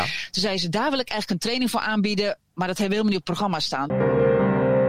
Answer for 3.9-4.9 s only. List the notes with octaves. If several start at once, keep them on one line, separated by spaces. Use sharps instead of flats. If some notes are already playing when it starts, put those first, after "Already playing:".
Already playing: D2 C3 G3 C5
D2 A#4
C5
C3 G3 A#4
C5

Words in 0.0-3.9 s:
Toen zei ze, daar wil ik eigenlijk een training voor aanbieden, maar dat hebben we helemaal niet op het programma staan.